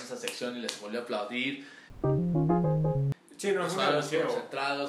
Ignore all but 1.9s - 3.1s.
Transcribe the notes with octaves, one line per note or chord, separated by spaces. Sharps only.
C#3 D#4 G4
F3
D#3 C#4 F4
F3 F4 G#4
D#3 G#4 C5
G#4 C5
C#3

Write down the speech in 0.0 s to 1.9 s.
esa sección y les volvió a aplaudir.